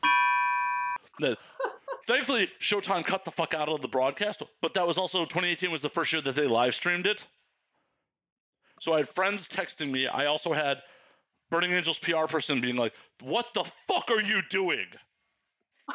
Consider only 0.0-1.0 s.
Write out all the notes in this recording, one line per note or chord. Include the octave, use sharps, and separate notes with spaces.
B5 C#6 G6 A6 D7 D#7